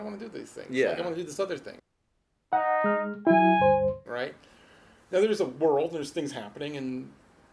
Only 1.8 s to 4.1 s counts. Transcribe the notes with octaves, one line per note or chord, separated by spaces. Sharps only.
D#4 F#5
G#3 F6
F#3 E4 G#5
D2 G2 C5